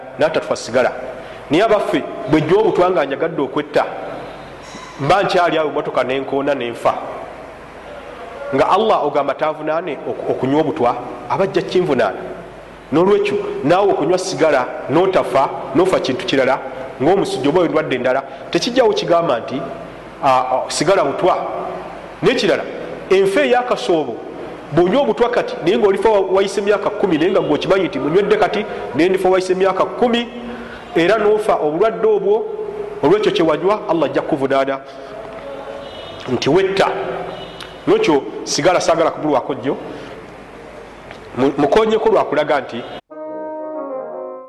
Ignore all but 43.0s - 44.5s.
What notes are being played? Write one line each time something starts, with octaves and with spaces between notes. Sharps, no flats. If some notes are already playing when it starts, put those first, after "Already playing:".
D#3 D#4
C2
C3
F#3
G#3 C#4
D#3 C4
A#3
F#3 C4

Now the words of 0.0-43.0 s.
natatufa sigala naye abaffe? Bwejja obutwa nga njagadde okwetta. Mba nkyali awo emotoka nenkoona nenfa nga allah ogamba tavunaane okunywa obutwa abajja kinvunaana nolwekyo naawe okunywa sigala notafa nofa kintu kirala ngaomusujja oba endwadde endala tekijjawo kigamba nti sigala butwa nekirala enfa eyakasoobo bwonywa obutwa kati naye nga olifa wayise emyaka kumi naye nga gweokimanyi nti munywedde kati naye ndifa wayise emyaka kumi era nofa obulwadde obwo olwekyo kyewanywa allah ajja kukuvunaana nti wetta. Nokyo sigala sagala kubulwako jjo mukonyeko lwakulaga nti